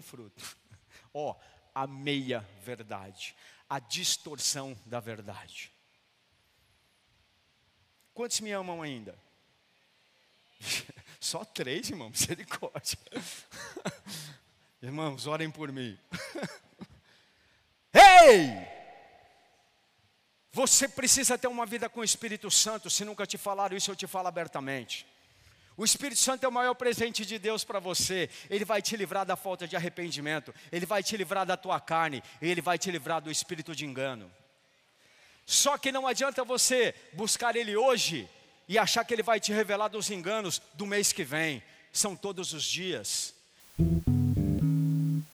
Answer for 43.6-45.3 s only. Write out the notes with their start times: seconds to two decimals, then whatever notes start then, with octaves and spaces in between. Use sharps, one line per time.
43.78 D1 E2 E3 F3
44.07 G2 C#3 B3
44.37 D2 G2 D#3
44.61 D#3 C#4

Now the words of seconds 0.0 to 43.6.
fruto. Ó, a meia verdade, a distorção da verdade. Quantos me amam ainda? Só três, irmão, misericórdia. Irmãos, orem por mim. Ei! Você precisa ter uma vida com o Espírito Santo. Se nunca te falaram isso, eu te falo abertamente. O Espírito Santo é o maior presente de Deus para você. Ele vai te livrar da falta de arrependimento. Ele vai te livrar da tua carne. Ele vai te livrar do espírito de engano. Só que não adianta você buscar Ele hoje e achar que Ele vai te revelar dos enganos do mês que vem. São todos os dias.